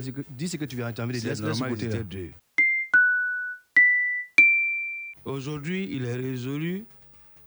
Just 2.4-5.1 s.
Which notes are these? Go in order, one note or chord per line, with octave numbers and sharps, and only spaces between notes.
C7
F#6
B6
D7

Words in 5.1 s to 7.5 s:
Aujourd'hui, il est résolu.